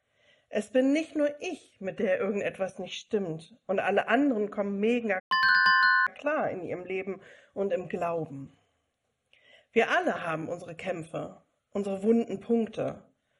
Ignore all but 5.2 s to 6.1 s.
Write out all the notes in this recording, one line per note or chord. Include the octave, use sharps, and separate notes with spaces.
C6 A6
G6
F#6
A6
C6 A6
F#6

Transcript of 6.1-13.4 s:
klar in ihrem Leben und im Glauben. Wir alle haben unsere Kämpfe, unsere wunden Punkte,